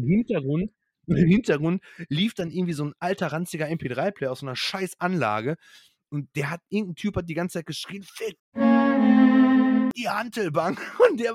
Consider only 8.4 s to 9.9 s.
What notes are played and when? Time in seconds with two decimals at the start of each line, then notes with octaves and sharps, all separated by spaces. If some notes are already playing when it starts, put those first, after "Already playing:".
8.57 A#3 C#4
9.00 A3 C4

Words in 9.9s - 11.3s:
die Hantelbank. Und der